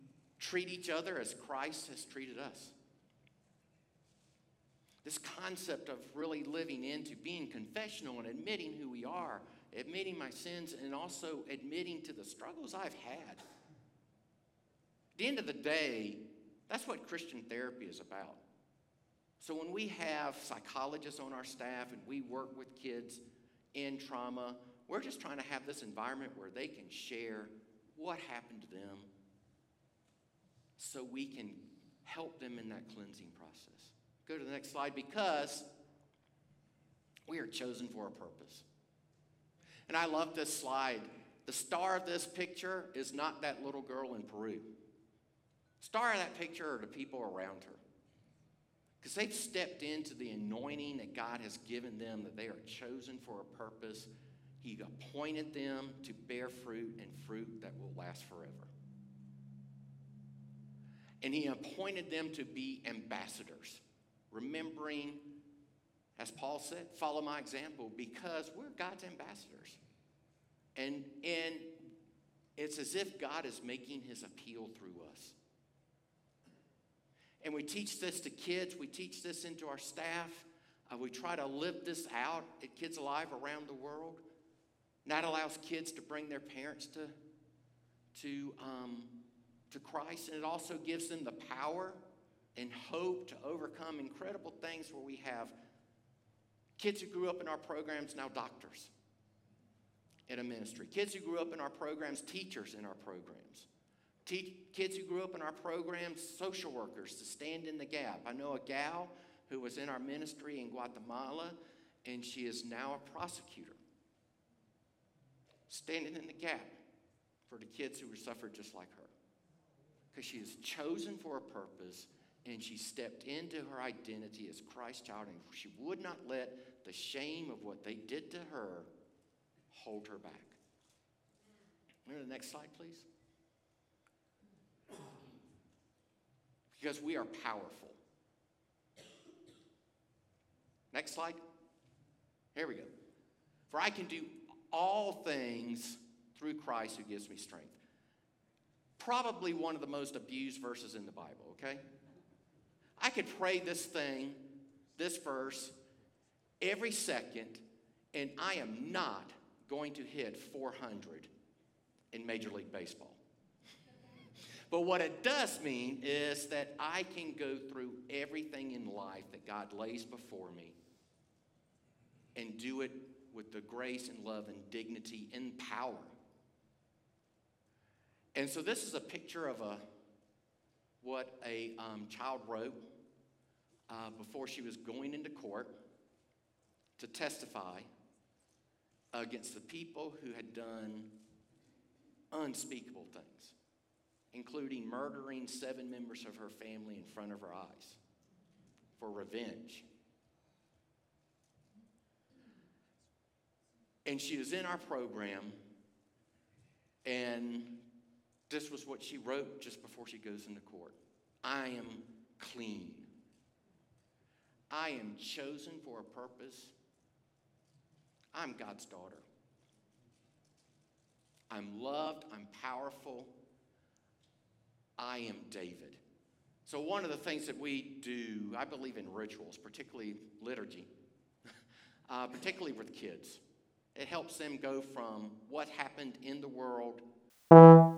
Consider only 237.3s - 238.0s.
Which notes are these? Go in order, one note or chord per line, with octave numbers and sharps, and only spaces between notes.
E3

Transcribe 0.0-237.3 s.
treat each other as Christ has treated us. This concept of really living into being confessional and admitting who we are admitting my sins, and also admitting to the struggles I've had. At the end of the day, that's what Christian therapy is about. So when we have psychologists on our staff and we work with kids in trauma, we're just trying to have this environment where they can share what happened to them so we can help them in that cleansing process. Go to the next slide because we are chosen for a purpose. And I love this slide. The star of this picture is not that little girl in Peru. Star of that picture are the people around her. Because they've stepped into the anointing that God has given them, that they are chosen for a purpose. He appointed them to bear fruit and fruit that will last forever. And He appointed them to be ambassadors, remembering, as Paul said, follow my example, because we're God's ambassadors. And, and it's as if God is making His appeal through us. And we teach this to kids, we teach this into our staff. Uh, we try to live this out at Kids Alive around the world. That allows kids to bring their parents to, to, um, to Christ. And it also gives them the power and hope to overcome incredible things where we have kids who grew up in our programs now doctors in a ministry, kids who grew up in our programs, teachers in our programs. Kids who grew up in our programs, social workers to stand in the gap. I know a gal who was in our ministry in Guatemala, and she is now a prosecutor, standing in the gap for the kids who were suffered just like her. Because she is chosen for a purpose and she stepped into her identity as Christ's child, and she would not let the shame of what they did to her hold her back. To the next slide, please. Because we are powerful. Next slide. Here we go. For I can do all things through Christ who gives me strength. Probably one of the most abused verses in the Bible, okay? I could pray this thing, this verse, every second, and I am not going to hit 400 in Major League Baseball. But what it does mean is that I can go through everything in life that God lays before me and do it with the grace and love and dignity and power. And so this is a picture of a what a um, child wrote uh, before she was going into court to testify against the people who had done unspeakable things including murdering seven members of her family in front of her eyes for revenge. And she was in our program, and this was what she wrote just before she goes into court I am clean. I am chosen for a purpose. I'm God's daughter. I'm loved, I'm powerful, I am David. So, one of the things that we do, I believe in rituals, particularly liturgy, uh, particularly with kids. It helps them go from what happened in the world